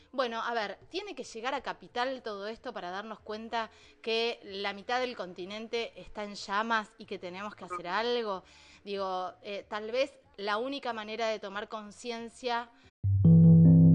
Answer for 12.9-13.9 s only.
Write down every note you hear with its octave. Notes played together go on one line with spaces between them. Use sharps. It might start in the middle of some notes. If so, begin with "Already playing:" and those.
G2
E3
E3
C4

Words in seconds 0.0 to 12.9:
bueno, a ver, tiene que llegar a capital todo esto para darnos cuenta que la mitad del continente está en llamas y que tenemos que hacer algo. Digo, eh, tal vez la única manera de tomar conciencia